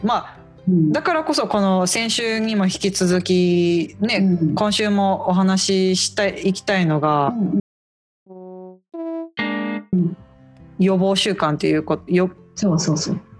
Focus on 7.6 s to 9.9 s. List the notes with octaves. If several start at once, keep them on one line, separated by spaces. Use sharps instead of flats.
F#3
E4
G#3 A#3 D4